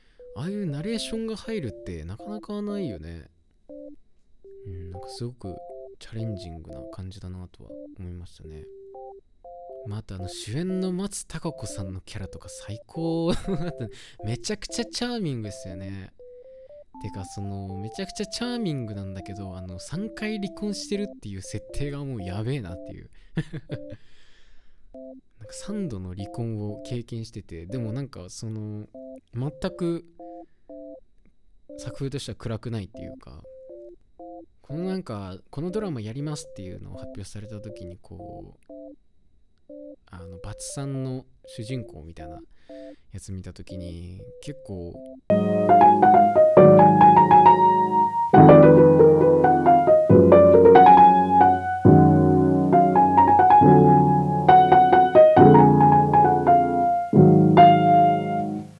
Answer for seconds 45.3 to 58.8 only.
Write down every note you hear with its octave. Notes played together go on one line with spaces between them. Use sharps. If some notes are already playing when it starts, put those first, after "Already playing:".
Already playing: G#2 F#3 D#5
F5
G#5
F#5
F5
D#5
G#2 D#3 F#3 D5
G#5
G#5
A#5
G#5
A#5
F2 D#3 G#3 F#5
D5
B4
B4
A#4
B4
F#5
F5
D#5
F#2 F3 G#3 B4
D5
A#4
A#4
F#5
G#5
G#5
F#5
F#2 D#3 G#3
F5
G#5
A#5
G#5
F#5
G#5
F2 D3 F#3
F#5
F#5
F#5
D#5
F2 D3 G#3 F#5
A#5
G#5
G#5
G#5
G#5
F#5
F5
G#2 D#3 F#3
F5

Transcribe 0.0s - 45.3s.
ああいうナレーションが入るってなかなかないよね。うん、なんかすごくチャレンジングな感じだなとは思いましたね。またあの主演の松たか子さんのキャラとか最高めちゃくちゃチャーミングですよね。てかそのめちゃくちゃチャーミングなんだけどあの3回離婚してるっていう設定がもうやべえなっていう なんか3度の離婚を経験しててでもなんかその 全く作風としては暗くないっていうかこのなんかこのドラマやりますっていうのを発表された時にこうあのバツさんの主人公みたいなやつ見た時に結構